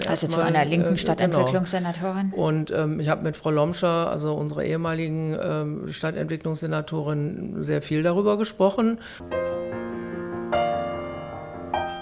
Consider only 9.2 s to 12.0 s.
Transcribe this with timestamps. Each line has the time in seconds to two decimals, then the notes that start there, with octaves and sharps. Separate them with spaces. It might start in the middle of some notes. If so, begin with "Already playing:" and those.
Already playing: F2
9.31 F3 C5 D#5
9.52 A#2
9.72 A#2
9.92 F3
10.12 F3
10.32 A#2
10.52 D#3 D5 F5
10.72 F2
10.93 F2
11.13 D#3
11.33 D#3
11.54 F2
11.74 F3 D#5 G5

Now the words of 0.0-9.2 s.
also zu einer linken äh, Stadtentwicklungssenatorin. Genau. Und ähm, ich habe mit Frau Lomscher, also unserer ehemaligen ähm, Stadtentwicklungssenatorin, sehr viel darüber gesprochen.